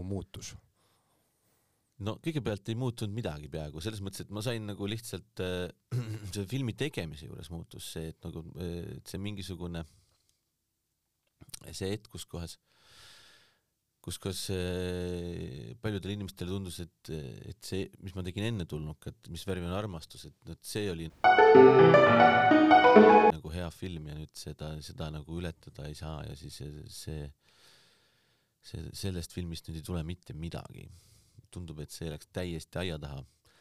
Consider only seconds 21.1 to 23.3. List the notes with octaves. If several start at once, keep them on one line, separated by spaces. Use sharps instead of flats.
F#5
A4
C3
E3
D5
A#1
F#5
D#4
F#5
B4
A3
G#5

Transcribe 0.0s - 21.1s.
muutus? no kõigepealt ei muutunud midagi peaaegu, selles mõttes, et ma sain nagu lihtsalt äh, selle filmi tegemise juures muutus see, et nagu äh, et see mingisugune, see hetk, kus kohas, kus kohas äh, paljudele inimestele tundus, et, et see, mis ma tegin enne tulnukat, mis värvi on armastus, et nüüd see oli